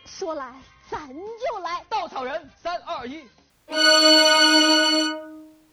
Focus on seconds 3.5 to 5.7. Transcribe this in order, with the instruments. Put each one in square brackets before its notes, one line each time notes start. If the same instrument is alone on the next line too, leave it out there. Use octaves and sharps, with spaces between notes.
[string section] D#4 F#6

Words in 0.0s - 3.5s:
说来咱就来，稻草人，三二一，